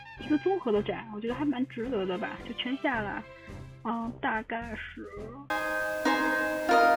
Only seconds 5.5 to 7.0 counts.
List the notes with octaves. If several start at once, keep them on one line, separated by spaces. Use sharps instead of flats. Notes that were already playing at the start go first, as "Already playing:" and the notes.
Already playing: D#4 C5 G#5
D#4 C5 G#5
F4 A#4 D#5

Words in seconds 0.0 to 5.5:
一个综合的展，我觉得还蛮值得的吧。就全下来，嗯，大概是